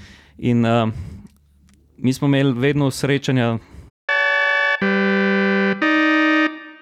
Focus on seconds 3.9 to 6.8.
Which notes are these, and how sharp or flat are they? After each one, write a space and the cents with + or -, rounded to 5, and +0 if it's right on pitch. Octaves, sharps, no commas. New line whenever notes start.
C#5 +45 F#5 +30 A5 +0
G3 +0 B4 +35
D#4 +0 D5 +0